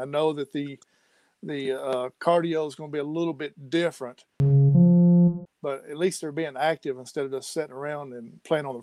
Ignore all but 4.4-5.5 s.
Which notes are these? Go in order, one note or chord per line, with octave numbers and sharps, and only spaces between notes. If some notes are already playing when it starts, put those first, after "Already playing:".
Already playing: C#3
F3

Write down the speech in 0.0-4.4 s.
I know that the the uh, cardio is going to be a little bit different,